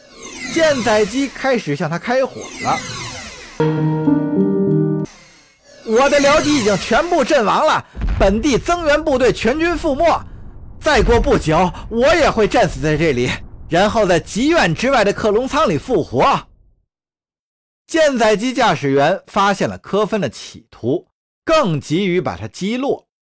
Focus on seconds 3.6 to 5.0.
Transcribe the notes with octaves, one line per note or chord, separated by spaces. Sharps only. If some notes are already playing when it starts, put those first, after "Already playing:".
Already playing: D#3 A#4
D#3
D4
G3
D#3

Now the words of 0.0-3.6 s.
舰载机开始向他开火了。